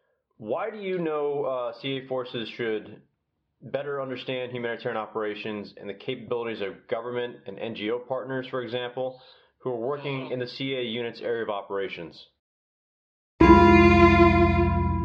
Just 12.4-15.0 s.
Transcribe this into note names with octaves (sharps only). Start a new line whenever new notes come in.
C2 F2 G#3 E4 F4